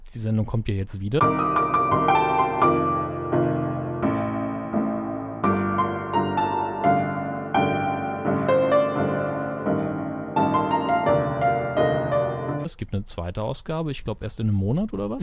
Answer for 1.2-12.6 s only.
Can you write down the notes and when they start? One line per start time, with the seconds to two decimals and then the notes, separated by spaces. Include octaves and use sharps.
1.21 C2 C3 D#3 D6
1.39 D#6
1.56 D6
1.74 D6
1.91 C2 C3 D#3 C6
2.08 G5
2.15 A5
2.38 C6
2.61 F1 F2 D#3 D6
3.32 F1 F2 D#3
4.02 A1 A2
4.73 A1 A2
5.43 G1 G2 D3 D6
5.78 C6
6.13 G1 G2 D3 A#5
6.37 A5
6.84 A1 G2 D3 F5
7.54 A1 G2 D3 G5
8.25 A1 G2 D3
8.48 C5
8.72 D5
8.95 A1 G2 D3
9.65 A1 G2 D#3
10.36 A1 G2 D#3 A5
10.54 C6
10.71 A#5
10.89 F5
11.06 F1 D#2 D3 D5
11.41 F5
11.77 F1 D#2 D3 D#5
12.12 D5
12.48 D3